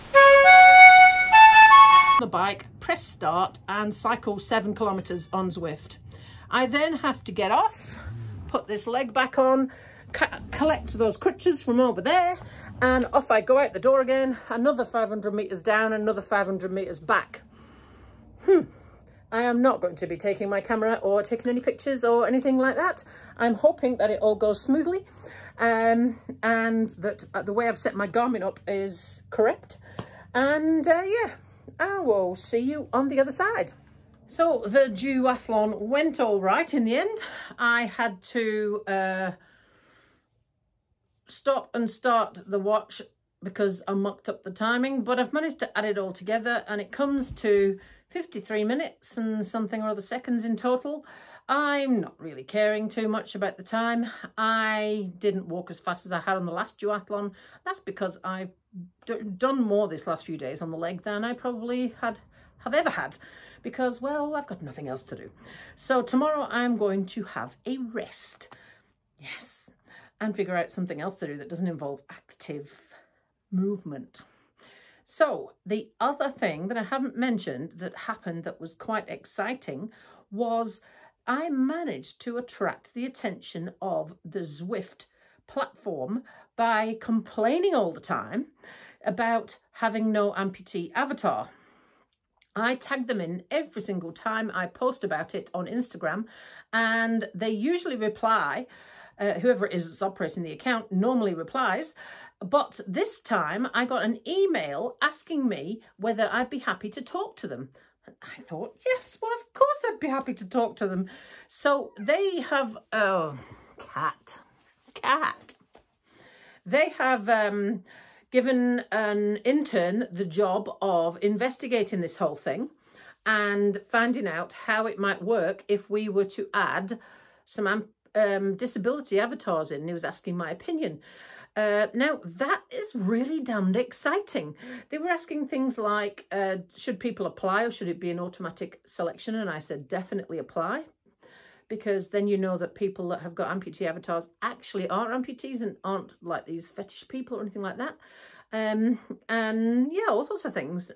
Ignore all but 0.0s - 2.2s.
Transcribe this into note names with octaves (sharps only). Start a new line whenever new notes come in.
C#5
F#5
A5
A5
C#6
C#6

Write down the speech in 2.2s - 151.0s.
the bike, press start and cycle seven kilometers on Zwift. I then have to get off, put this leg back on, collect those crutches from over there and off I go out the door again another 500 meters down another 500 meters back. Hmm. I am not going to be taking my camera or taking any pictures or anything like that. I'm hoping that it all goes smoothly um, and that uh, the way I've set my Garmin up is correct. And uh, yeah I will see you on the other side. So the duathlon went all right in the end. I had to uh, stop and start the watch because I mucked up the timing, but I've managed to add it all together and it comes to 53 minutes and something or other seconds in total. I'm not really caring too much about the time. I didn't walk as fast as I had on the last duathlon. That's because I've done more this last few days on the leg than I probably had have ever had because, well, I've got nothing else to do. So tomorrow I'm going to have a rest. Yes, and figure out something else to do that doesn't involve active movement. So the other thing that I haven't mentioned that happened that was quite exciting was I managed to attract the attention of the Zwift platform by complaining all the time about having no amputee avatar. I tag them in every single time I post about it on Instagram and they usually reply, uh, whoever it is that's operating the account normally replies, but this time I got an email asking me whether I'd be happy to talk to them. I thought, yes, well, of course I'd be happy to talk to them. So they have, oh, cat, cat. They have um, given an intern the job of investigating this whole thing and finding out how it might work if we were to add some um, disability avatars in. He was asking my opinion. Uh, now, that is really damned exciting. They were asking things like, uh, should people apply or should it be an automatic selection? And I said, definitely apply because then you know that people that have got amputee avatars actually are amputees and aren't like these fetish people or anything like that. Um, and yeah, all sorts of things.